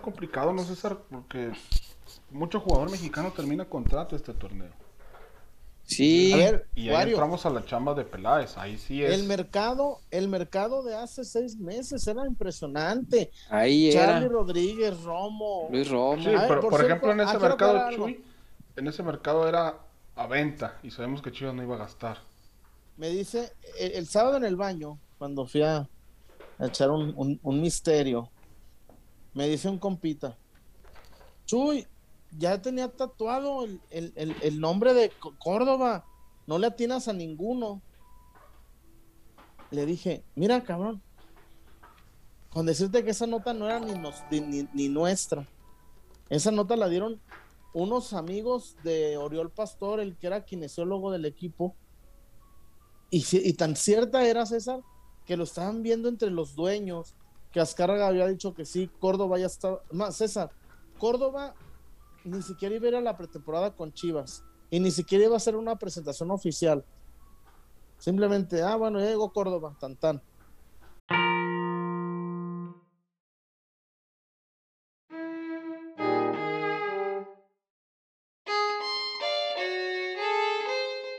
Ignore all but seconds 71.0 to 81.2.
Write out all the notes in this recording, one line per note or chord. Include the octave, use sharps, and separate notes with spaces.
F3 A#4
E4
A#2 G3 D#4 G#4
D#3 G#4
G3
G#4 D#6
C6
D5 F5
F#4 C#5
G#4 A4
C5